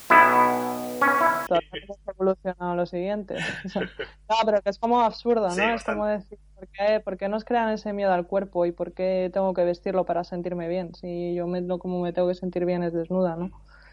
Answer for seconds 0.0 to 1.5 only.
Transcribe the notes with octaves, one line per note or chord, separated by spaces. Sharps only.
B1 B2 B3 E4
C#4
E4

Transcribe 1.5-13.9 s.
Todavía no hemos evolucionado lo siguiente. no, pero que es como absurdo, ¿no? Es como decir, ¿por qué, ¿por qué nos crean ese miedo al cuerpo y por qué tengo que vestirlo para sentirme bien? Si yo me, no, como me tengo que sentir bien es desnuda, ¿no?